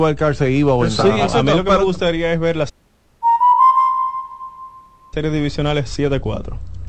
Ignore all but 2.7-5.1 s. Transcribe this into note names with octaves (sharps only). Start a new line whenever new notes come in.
A#5
B5
C6
C6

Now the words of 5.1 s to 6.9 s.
series divisionales 7-4.